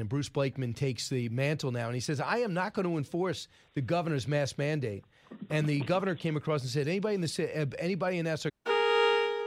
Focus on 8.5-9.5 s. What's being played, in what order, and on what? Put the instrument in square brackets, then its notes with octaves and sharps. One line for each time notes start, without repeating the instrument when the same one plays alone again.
[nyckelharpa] G#4 A#4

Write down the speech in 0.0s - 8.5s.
And Bruce Blakeman takes the mantle now, and he says, "I am not going to enforce the governor's mask mandate." And the governor came across and said, "Anybody in the ci- uh, anybody in Nassau